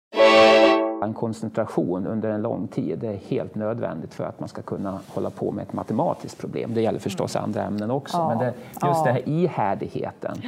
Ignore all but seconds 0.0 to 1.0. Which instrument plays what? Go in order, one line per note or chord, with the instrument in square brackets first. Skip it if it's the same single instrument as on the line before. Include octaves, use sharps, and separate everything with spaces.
[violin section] A3 E4 G4 C#5 E5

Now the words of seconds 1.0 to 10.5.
en koncentration under en lång tid är helt nödvändigt för att man ska kunna hålla på med ett matematiskt problem. Det gäller förstås mm. andra ämnen också, ja. men det, just ja. den här ihärdigheten.